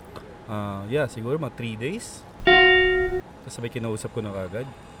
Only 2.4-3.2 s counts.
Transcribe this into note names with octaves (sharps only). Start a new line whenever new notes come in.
F#4 F5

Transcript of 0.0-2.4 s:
ah yeah, siguro mga 3 days,